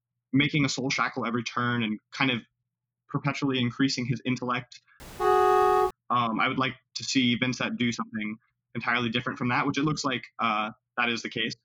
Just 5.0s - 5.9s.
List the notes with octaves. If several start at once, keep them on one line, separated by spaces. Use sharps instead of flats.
F#4 G#4